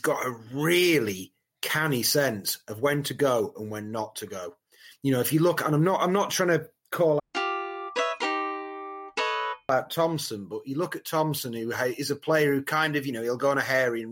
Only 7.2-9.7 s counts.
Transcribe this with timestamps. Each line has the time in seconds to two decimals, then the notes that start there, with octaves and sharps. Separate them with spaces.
7.35 F4 G4
7.96 B4 C#5 D#5 E5
8.20 D#4 G4 A#4 C6
9.17 A4 B4 C#5 D#5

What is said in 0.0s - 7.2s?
got a really canny sense of when to go and when not to go. You know, if you look, and I'm not, I'm not trying to call